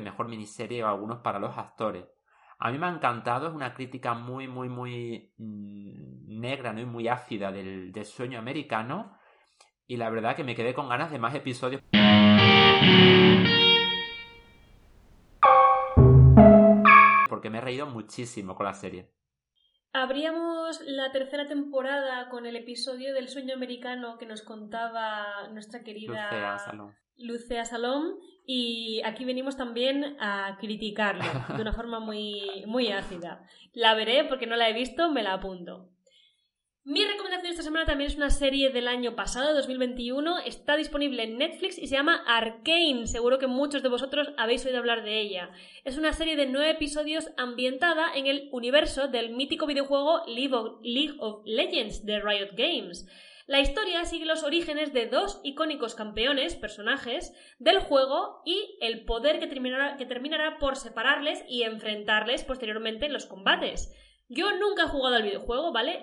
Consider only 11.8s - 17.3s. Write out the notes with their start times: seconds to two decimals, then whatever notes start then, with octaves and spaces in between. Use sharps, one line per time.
11.94 G#2
12.38 G4 A#4
12.81 D2 F#3
13.45 A#4
15.43 C5 G5 C#6
15.97 D#2 C3
16.37 G#3 E5
16.85 C#6 D6 G#6 C#7 D7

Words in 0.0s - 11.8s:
mejor miniserie o algunos para los actores. A mí me ha encantado, es una crítica muy, muy, muy mm, negra ¿no? y muy ácida del, del sueño americano. Y la verdad que me quedé con ganas de más episodios